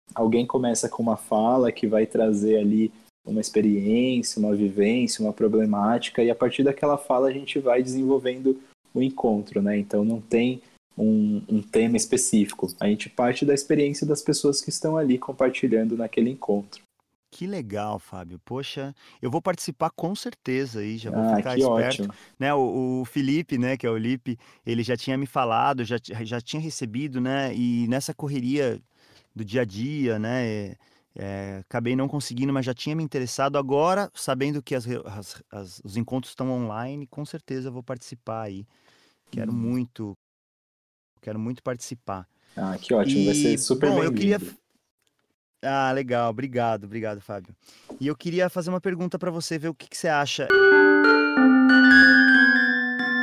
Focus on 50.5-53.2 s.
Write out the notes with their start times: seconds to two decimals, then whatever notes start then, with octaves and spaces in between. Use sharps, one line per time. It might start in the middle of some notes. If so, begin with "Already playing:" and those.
Already playing: G4 F#6
50.72 D4
51.04 A4 F6
51.37 C4
51.69 C4 F#6
51.84 A6
51.91 G#6
52.03 C4
52.13 G6
52.28 G6
52.35 B3 G#6
52.56 A6
52.68 B3
52.99 B3 A6